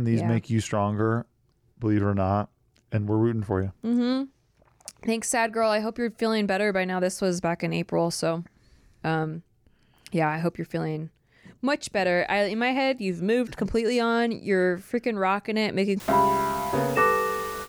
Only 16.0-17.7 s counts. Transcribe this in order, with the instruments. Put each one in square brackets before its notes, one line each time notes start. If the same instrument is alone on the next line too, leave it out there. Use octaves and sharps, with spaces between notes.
[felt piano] C#2 G3 [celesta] E5 B5
[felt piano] C#3 A#3 B3
[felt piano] G3 A4 B4 [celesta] D6 A#6 E7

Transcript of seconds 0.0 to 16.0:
These Yeah. make you stronger, believe it or not. And we're rooting for you. Mm-hmm. thanks sad girl i hope you're feeling better by now this was back in april so um yeah i hope you're feeling much better I, in my head you've moved completely on you're freaking rocking it making